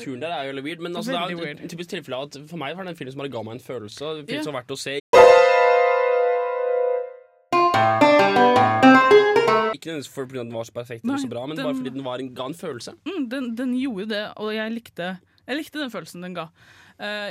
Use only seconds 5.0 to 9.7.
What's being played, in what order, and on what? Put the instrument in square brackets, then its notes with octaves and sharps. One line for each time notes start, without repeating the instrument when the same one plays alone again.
[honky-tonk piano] B4 C5 D#5 F5 A5
[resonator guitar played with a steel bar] F4
A2
D4
G3
B3
A2
C4
C5
G#4
A#4
A3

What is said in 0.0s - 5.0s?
turen der er jo litt weird. Men altså, det er et typisk tilfelle at for meg var det en film som bare ga meg en følelse. film Ja. som var verdt å se.